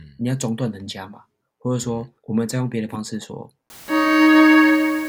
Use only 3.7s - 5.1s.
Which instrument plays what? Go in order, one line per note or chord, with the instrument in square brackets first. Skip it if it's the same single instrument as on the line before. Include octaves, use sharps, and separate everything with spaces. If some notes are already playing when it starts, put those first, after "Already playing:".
[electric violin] D#4 C#5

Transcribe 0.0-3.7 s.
你要中断人家嘛，或者说我们再用别的方式说，